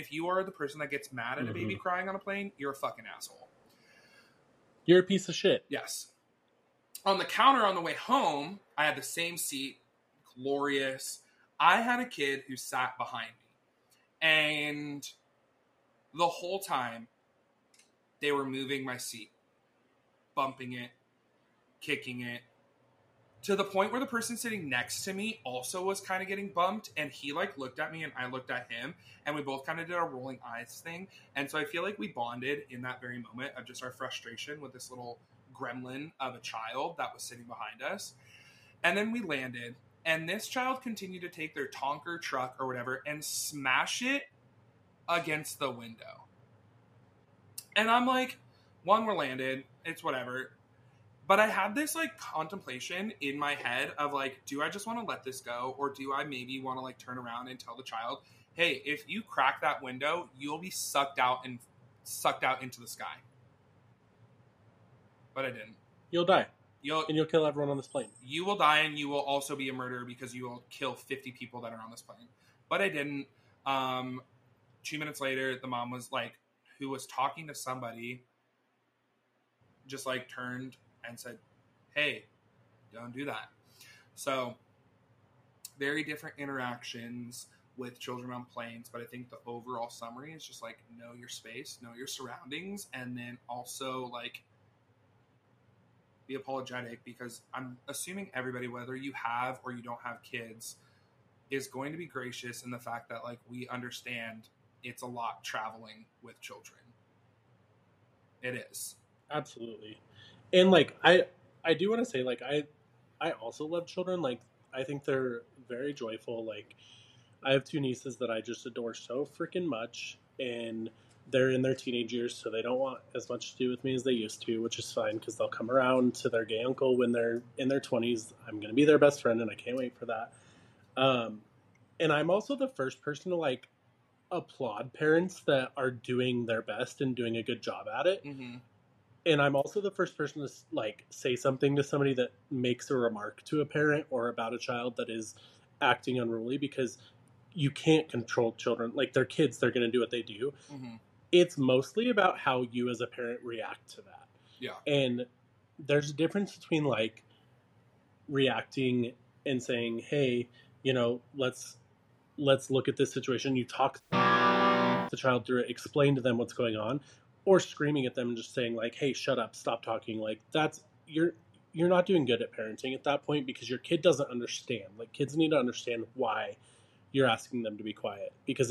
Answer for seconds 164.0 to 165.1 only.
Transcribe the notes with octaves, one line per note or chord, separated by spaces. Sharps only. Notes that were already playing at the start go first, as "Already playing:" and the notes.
B2 E3 F#3 G3 D6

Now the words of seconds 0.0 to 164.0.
if you are the person that gets mad at a baby mm-hmm. crying on a plane, you're a fucking asshole. You're a piece of shit. Yes. On the counter on the way home, I had the same seat, glorious. I had a kid who sat behind me. And the whole time, they were moving my seat, bumping it, kicking it, to the point where the person sitting next to me also was kind of getting bumped. And he like looked at me and I looked at him. And we both kind of did a rolling eyes thing. And so I feel like we bonded in that very moment of just our frustration with this little gremlin of a child that was sitting behind us. And then we landed, and this child continued to take their Tonka truck or whatever and smash it against the window. And I'm like, one, we're landed. It's whatever. But I had this like contemplation in my head of like, do I just want to let this go, or do I maybe want to like turn around and tell the child, hey, if you crack that window, you'll be sucked out and sucked out into the sky. But I didn't. You'll die, You'll and you'll kill everyone on this plane. you will die and you will also be a murderer because you will kill 50 people that are on this plane. But I didn't. Um, two minutes later, the mom was like, who was talking to somebody, just like turned and said, hey, don't do that. So, very different interactions with children on planes, but I think the overall summary is just like know your space, know your surroundings, and then also like be apologetic because I'm assuming everybody, whether you have or you don't have kids, is going to be gracious in the fact that like we understand it's a lot traveling with children. It is. Absolutely. And like I I do want to say like I I also love children. Like I think they're very joyful. Like I have two nieces that I just adore so freaking much and they're in their teenage years so they don't want as much to do with me as they used to, which is fine because they'll come around to their gay uncle when they're in their 20s. I'm going to be their best friend and I can't wait for that. Um and I'm also the first person to like applaud parents that are doing their best and doing a good job at it Mm-hmm. And I'm also the first person to like say something to somebody that makes a remark to a parent or about a child that is acting unruly because you can't control children. Like they're kids they're going to do what they do. Mm-hmm. it's mostly about how you as a parent react to that. Yeah. and there's a difference between like reacting and saying hey you know let's let's look at this situation. You talk